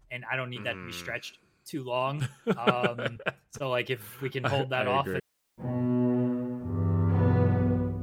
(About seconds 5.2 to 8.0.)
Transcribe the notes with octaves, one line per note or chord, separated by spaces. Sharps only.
B2
E2 G2
B1 B3